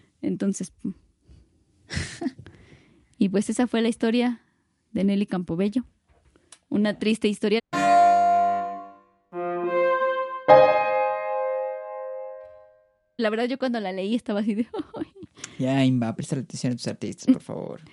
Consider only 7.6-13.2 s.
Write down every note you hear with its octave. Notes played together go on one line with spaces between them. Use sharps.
G2 F4
F3
C5
C5 D#5 G#5